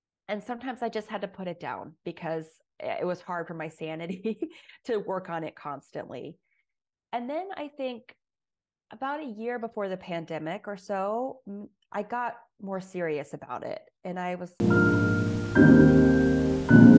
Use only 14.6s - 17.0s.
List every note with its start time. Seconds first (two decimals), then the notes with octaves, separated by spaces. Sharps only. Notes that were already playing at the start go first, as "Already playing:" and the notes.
Already playing: A#1 G#2 F3 A#3
14.70 F6
15.55 D#2 D#3 G3 C4 G6
16.69 A#1 A#2 F3 G#3 C4 F#6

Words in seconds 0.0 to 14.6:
And sometimes I just had to put it down because it was hard for my sanity to work on it constantly. And then I think about a year before the pandemic or so, I got more serious about it. And I was